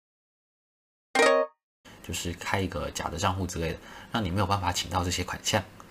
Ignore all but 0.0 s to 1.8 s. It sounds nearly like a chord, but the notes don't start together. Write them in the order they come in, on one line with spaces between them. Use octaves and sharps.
C4 A#4 D#5 C#5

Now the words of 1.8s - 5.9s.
就是开一个假的账户之类的，让你没有办法请到这些款项。